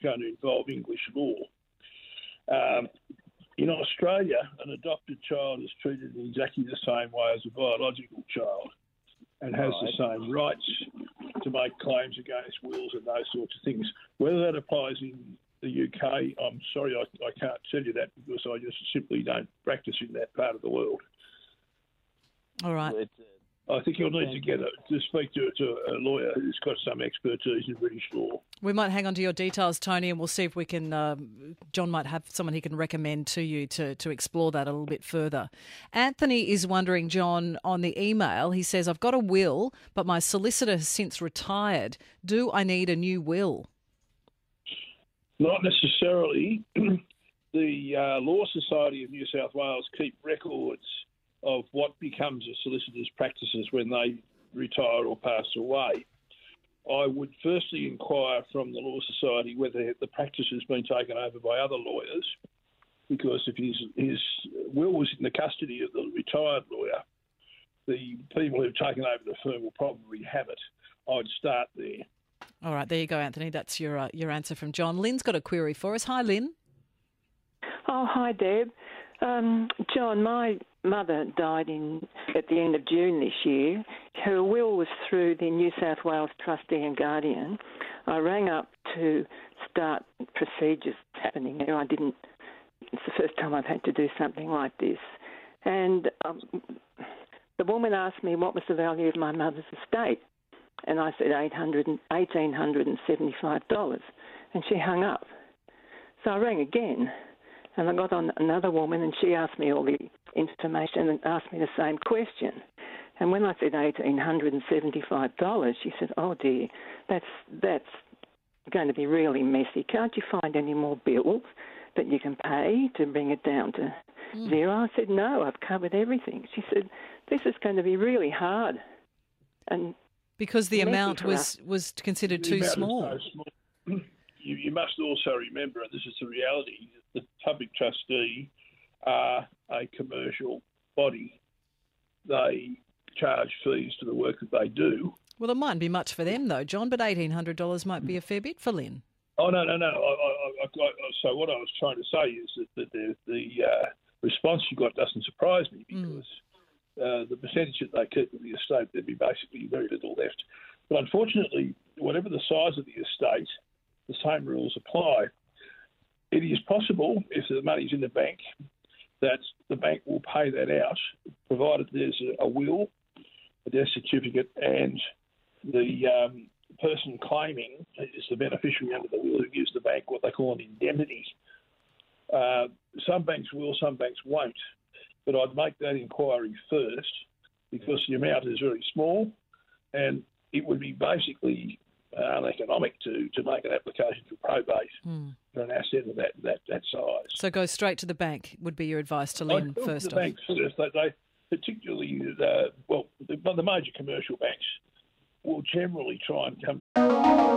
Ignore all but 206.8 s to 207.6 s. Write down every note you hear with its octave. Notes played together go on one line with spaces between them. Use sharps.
B3 D#4
A#3 C#4
B3 D#4
A#3 C#4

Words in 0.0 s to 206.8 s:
going to involve English law. Um, in Australia, an adopted child is treated in exactly the same way as a biological child and has the same rights to make claims against wills and those sorts of things. Whether that applies in the UK, I'm sorry, I, I can't tell you that because I just simply don't practice in that part of the world. All right. It's, uh, I think you'll need to get a, to speak to, to a lawyer who's got some expertise in British law. We might hang on to your details, Tony, and we'll see if we can. Um, John might have someone he can recommend to you to, to explore that a little bit further. Anthony is wondering, John, on the email, he says, I've got a will, but my solicitor has since retired. Do I need a new will? Not necessarily. the uh, Law Society of New South Wales keep records of what becomes a solicitor's practices when they retire or pass away. I would firstly inquire from the Law Society whether the practice has been taken over by other lawyers, because if his, his will was in the custody of the retired lawyer, the people who've taken over the firm will probably have it. I'd start there. All right, there you go, Anthony. That's your uh, your answer from John. Lynn's got a query for us. Hi, Lynn. Oh, hi, Deb. Um, John, my mother died in at the end of June this year. Her will was through the New South Wales trustee and guardian. I rang up to start procedures happening there. I didn't. It's the first time I've had to do something like this, and um, the woman asked me what was the value of my mother's estate, and I said eight hundred and eighteen hundred and seventy-five dollars, and she hung up. So I rang again and I got on another woman, and she asked me all the information and asked me the same question. And when I said eighteen hundred and seventy-five dollars, she said, "Oh dear, that's that's going to be really messy. Can't you find any more bills that you can pay to bring it down to mm. zero?" I said, "No, I've covered everything." She said, "This is going to be really hard." And Because the amount was, was considered too small. so small. You, you must also remember, and this is the reality, the public trustee are a commercial body. They charge fees for the work that they do. Well, it mightn't be much for them, though, John, but $1,800 might be a fair bit for Lynn. Oh no, no, no. I, I, I, so what I was trying to say is that, that the, the uh, response you got doesn't surprise me because uh, the percentage that they keep of the estate, there'd be basically very little left. But unfortunately, whatever the size of the estate, the same rules apply. It is possible, if the money's in the bank, that the bank will pay that out, provided there's a, will, a death certificate, and the um, person claiming is the beneficiary under the will who gives the bank what they call an indemnity. Uh, some banks will, some banks won't, but I'd make that inquiry first because the amount is very small, and it would be basically uh, uneconomic to, to make an application for probate for an that, that, that size. So go straight to the bank would be your advice to Lynn first to the banks first. They, they particularly, uh, well, the, the major commercial banks will generally try and come